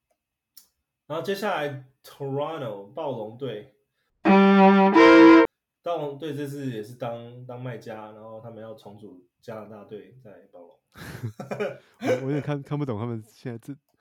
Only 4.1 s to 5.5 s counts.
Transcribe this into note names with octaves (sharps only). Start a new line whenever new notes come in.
G3
E4 A#4 C5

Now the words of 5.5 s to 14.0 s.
暴龙队这次也是当当卖家，然后他们要重组加拿大队在暴龙。我我也看看不懂他们现在这。